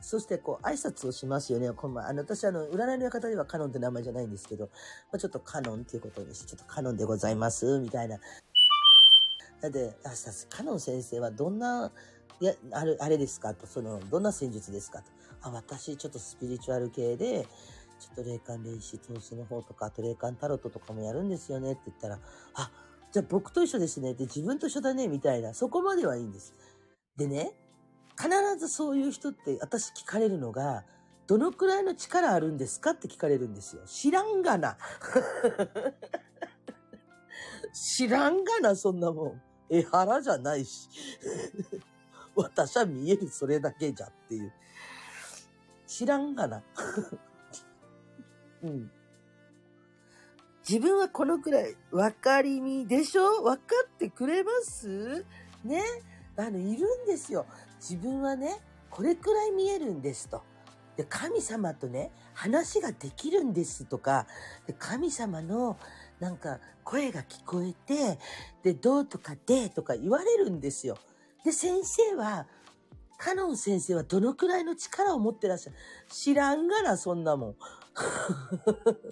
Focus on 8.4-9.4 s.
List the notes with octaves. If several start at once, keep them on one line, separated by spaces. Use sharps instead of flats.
F#7
D6
G7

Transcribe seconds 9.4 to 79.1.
なで、あ、カノン先生はどんな、いや、あれ、あれですか？と、その、どんな戦術ですか？と。あ、私ちょっとスピリチュアル系で、ちょっと霊感霊視投資の方とか、あと霊感タロットとかもやるんですよね？って言ったら、あ、じゃあ僕と一緒ですねって自分と一緒だね？みたいな、そこまではいいんです。でね、必ずそういう人って私聞かれるのが、どのくらいの力あるんですかって聞かれるんですよ。知らんがな。知らんがな、そんなもん。絵腹じゃないし。私は見えるそれだけじゃっていう。知らんがな。うん。自分はこのくらい分かりみでしょ？分かってくれます？ね？あの、いるんですよ。自分はね、これくらい見えるんですと。で、神様とね、話ができるんですとか、で神様のなんか声が聞こえて、で、どうとかでとか言われるんですよ。で、先生は、カノン先生はどのくらいの力を持ってらっしゃる？知らんがな、そんなもん。